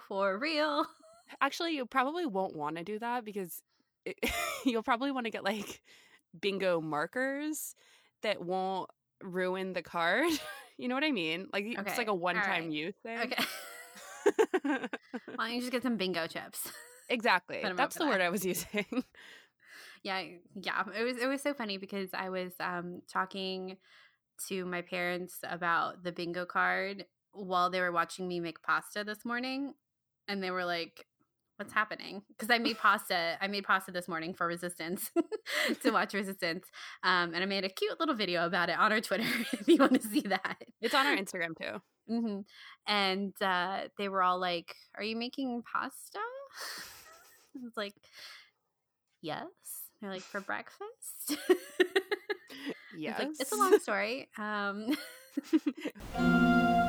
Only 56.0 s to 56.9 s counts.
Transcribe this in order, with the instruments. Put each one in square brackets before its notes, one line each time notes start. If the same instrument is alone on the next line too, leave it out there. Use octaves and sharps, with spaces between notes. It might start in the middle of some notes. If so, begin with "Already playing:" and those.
[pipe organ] F3 B3 [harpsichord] A#3 F4 [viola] F5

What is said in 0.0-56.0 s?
for real. Actually, you probably won't want to do that because it, you'll probably want to get like bingo markers that won't ruin the card. you know what I mean? Like it's like a one-time right. use thing. Okay. Why don't you just get some bingo chips? exactly. That's the word. I was using. yeah yeah it was it was so funny because i was um talking to my parents about the bingo card while they were watching me make pasta this morning and they were like what's happening? Because i made pasta i made pasta this morning for resistance to watch resistance um, and i made a cute little video about it on our twitter if you want to see that. It's on our Instagram too. hmm and uh, they were all like are you making pasta? I was like yes. They're like for breakfast Yes. It's, like, it's a long story. Um, it